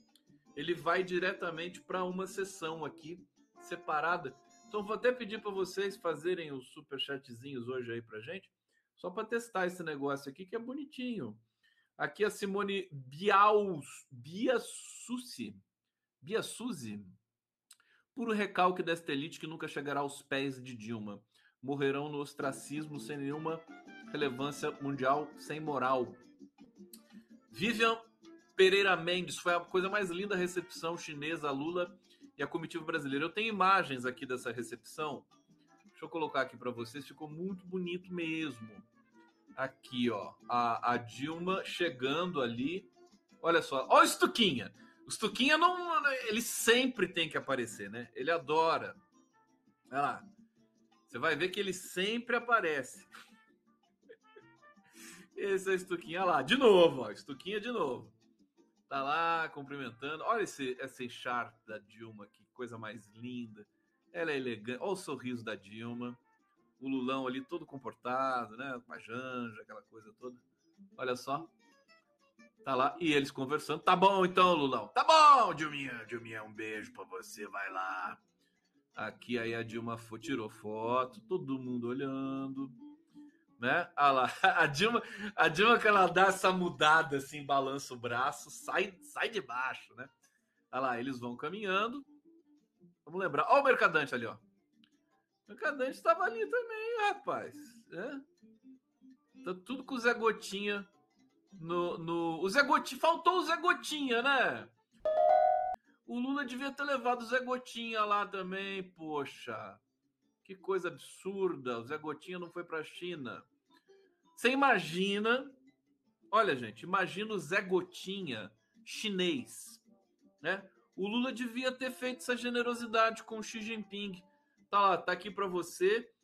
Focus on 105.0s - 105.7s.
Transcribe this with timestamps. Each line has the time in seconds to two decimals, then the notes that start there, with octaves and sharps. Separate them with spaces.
105.05 D#5
105.17 F5
105.29 F#5